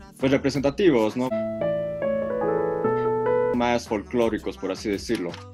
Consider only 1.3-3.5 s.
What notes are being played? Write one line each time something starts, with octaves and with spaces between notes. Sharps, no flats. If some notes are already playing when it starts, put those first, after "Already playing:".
Already playing: A2 E5
E3 D5
A2 C#5
C#5
B4
E3 G#4
A4
B4
B2 A4
A4
B4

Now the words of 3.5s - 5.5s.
Más folclóricos, por así decirlo.